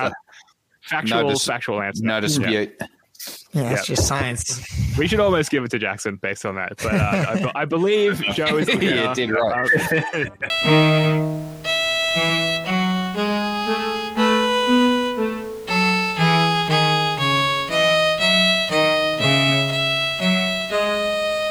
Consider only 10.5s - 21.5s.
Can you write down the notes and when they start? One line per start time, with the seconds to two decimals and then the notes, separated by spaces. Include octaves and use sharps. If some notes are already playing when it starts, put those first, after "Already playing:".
Already playing: E5
10.65 D#3
11.65 E5
12.16 E3
12.66 F#3 F#4
13.16 G#3 G#4
13.67 A3
14.17 A3 B4
14.68 B3
15.18 A3
15.68 F#3 A4
16.18 E3 G#4
16.68 D#3 G#4
17.18 C#3 C#5
17.69 E3 D#5
18.19 F#3 E5
18.70 D#3 D#5
19.20 C#3 E5
19.71 E5
20.20 F#3 E5
20.70 G#3 D#5